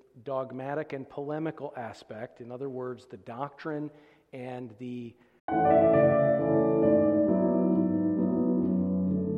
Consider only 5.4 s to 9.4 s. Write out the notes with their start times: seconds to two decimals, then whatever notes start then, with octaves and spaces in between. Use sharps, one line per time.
5.48 E3 A3 C#4 E4 F#5
5.65 D5
5.70 E5
5.93 C#3 D5
6.38 E3 A3 C#4 E4
6.82 G#2 D5
7.27 F#3 B3 E4
7.72 G#2
8.17 F#3 B3 E4
8.61 F#2
9.06 D3 A3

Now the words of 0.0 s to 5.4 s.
dogmatic and polemical aspect, in other words, the doctrine and the